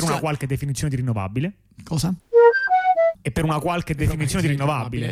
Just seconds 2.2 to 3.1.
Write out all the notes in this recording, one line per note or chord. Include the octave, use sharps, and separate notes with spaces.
A#4
G6
F#5
E5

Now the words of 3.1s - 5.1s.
E per una qualche per definizione una di rinnovabile.